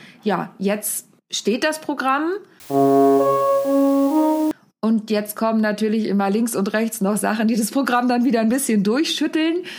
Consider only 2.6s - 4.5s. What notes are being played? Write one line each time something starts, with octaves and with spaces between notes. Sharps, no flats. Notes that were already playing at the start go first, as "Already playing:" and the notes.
C#3
C#5
C#4
D#4